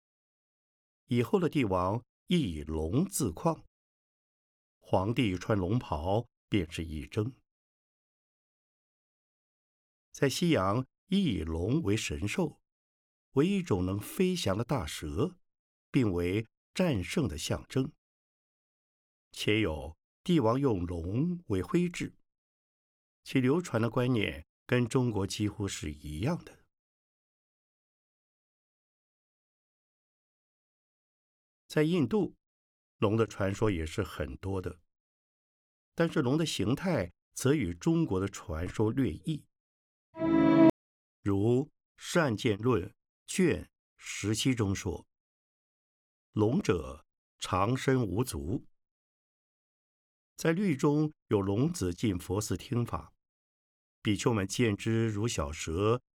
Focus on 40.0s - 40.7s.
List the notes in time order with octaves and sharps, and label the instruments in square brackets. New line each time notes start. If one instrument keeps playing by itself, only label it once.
[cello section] D2 C#3 E3 E4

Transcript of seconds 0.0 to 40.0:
以后的帝王亦以龙自况。皇帝穿龙袍，便是一征。在西洋，亦以龙为神兽，为一种能飞翔的大蛇。”并为战胜的象征，且有帝王用龙为徽制，其流传的观念跟中国几乎是一样的。在印度，龙的传说也是很多的，但是龙的形态则与中国的传说略异，